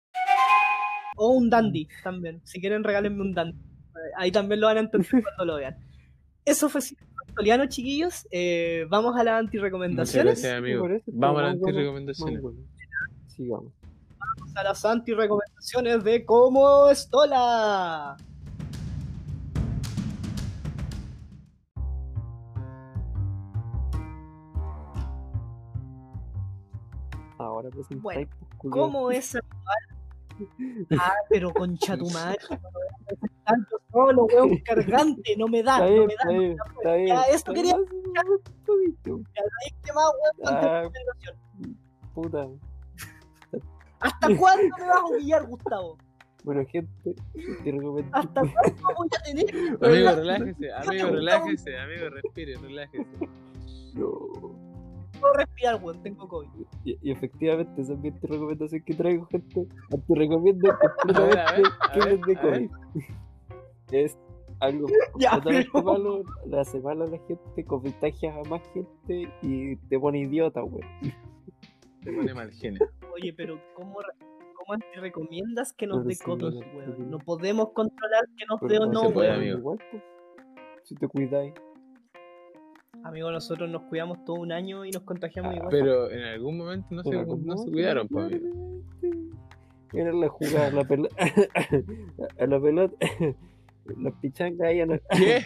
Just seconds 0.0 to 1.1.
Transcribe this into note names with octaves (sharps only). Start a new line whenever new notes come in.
F#5
G5
C6
G#5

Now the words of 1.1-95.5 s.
O un dandy también. Si quieren, regálenme un dandy. Ahí también lo van a entender cuando lo vean. Eso fue Chiquillos, eh, vamos a las antirecomendaciones. Gracias. Vamos a las antirecomendaciones. De cómo estola. Ahora presentáis. ¿cómo es Ah, pero concha tu madre. Tanto solo, weón, cargante, no me da, no me da. bien, está bien. Ya, eso quería todito, ¿Qué más, weón? Ah. Puta. ¿Hasta cuándo me vas a humillar, Gustavo? Bueno, gente, te recomiendo. ¿Hasta cuándo voy a tener? Amigo, relájese, amigo, relájese, amigo, respire, relájese. No. Puedo respirar, weón, tengo COVID. Y, y efectivamente, esa es mi recomendación que traigo, gente. Te recomiendo completamente que les ver. COVID. Es algo Ya, completamente pero- malo, le hace mal a la gente, contagias a más gente y te pone idiota, güey. Te pone mal genio. Oye, pero ¿cómo, cómo te recomiendas que nos dé sí, COVID, no, weón? no. Podemos controlar que nos dé o no no, se puede, weón. amigo. Si te cuidáis. Amigo, nosotros nos cuidamos todo un año y nos contagiamos Ah, igual. Pero en algún momento no se, no cuidaron, pues, amigo. Era la jugada, la pelota. a la pelota. Las pichangas ahí a la- ¿Qué?